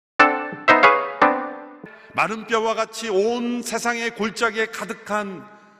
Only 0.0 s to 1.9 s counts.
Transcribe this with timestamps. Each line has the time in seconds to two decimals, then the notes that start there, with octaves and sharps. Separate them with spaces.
0.19 C4 D4 A4 F#5 A5
0.68 B3 D#4 C5 E5
0.83 G#4 B4 C#5 F5
1.22 B3 C4 D4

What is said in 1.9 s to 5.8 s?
마른 뼈와 같이 온 세상의 골짜기에 가득한